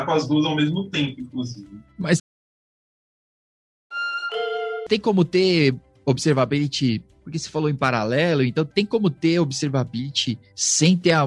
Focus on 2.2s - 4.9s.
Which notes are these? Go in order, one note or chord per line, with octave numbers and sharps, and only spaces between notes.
F6
A4 A#4 F5